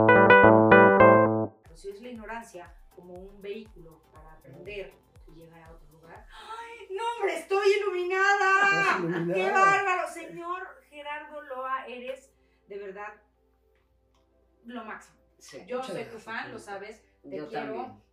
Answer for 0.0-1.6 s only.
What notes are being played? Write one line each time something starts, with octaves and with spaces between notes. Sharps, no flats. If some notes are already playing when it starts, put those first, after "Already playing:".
Already playing: A2
B4
G3
B4
A2
G3 B4
A2 C5